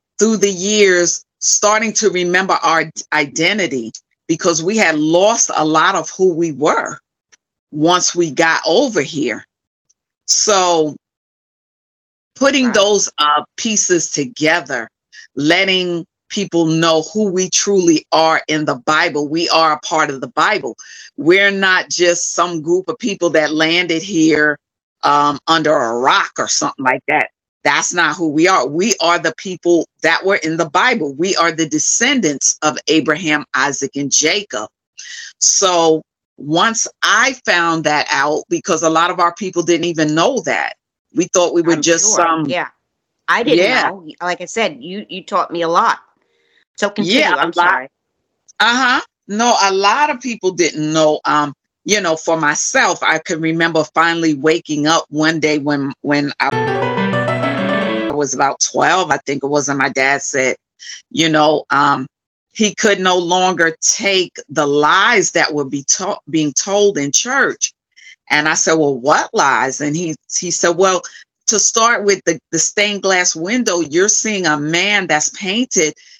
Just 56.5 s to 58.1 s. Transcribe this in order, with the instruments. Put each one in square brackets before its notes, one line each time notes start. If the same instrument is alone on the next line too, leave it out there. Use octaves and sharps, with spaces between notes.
[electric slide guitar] B2 [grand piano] A4
[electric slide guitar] B2 [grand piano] G4
[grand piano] C#5
[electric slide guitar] B2 [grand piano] B4
[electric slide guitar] G3 [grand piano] B4
[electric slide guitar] B2 [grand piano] D5
[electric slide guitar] B2 [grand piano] E5
[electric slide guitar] C#4 [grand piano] E5
[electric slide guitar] G3 [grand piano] C#5
[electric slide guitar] A3 [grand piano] D5
[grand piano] C#5
[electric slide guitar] E4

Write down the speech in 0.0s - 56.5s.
through the years starting to remember our identity because we had lost a lot of who we were once we got over here. So putting those uh, pieces together, letting people know who we truly are in the Bible. We are a part of the Bible. We're not just some group of people that landed here um, under a rock or something like that. That's not who we are. We are the people that were in the Bible. We are the descendants of Abraham, Isaac, and Jacob. So once I found that out, because a lot of our people didn't even know that, we thought we were I'm just sure. some. yeah. I didn't Yeah. know. Like I said, you you taught me a lot. So continue. Yeah, I'm lot. sorry. Uh-huh. No, a lot of people didn't know. Um, you know, for myself, I can remember finally waking up one day when when I